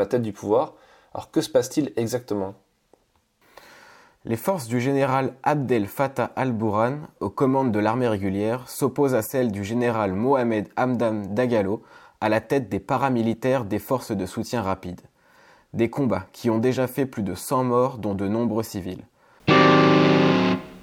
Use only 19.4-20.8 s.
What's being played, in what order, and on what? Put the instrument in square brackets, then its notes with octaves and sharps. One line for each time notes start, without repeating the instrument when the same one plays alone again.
[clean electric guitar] D#3 G4 D5 [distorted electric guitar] F#3 C4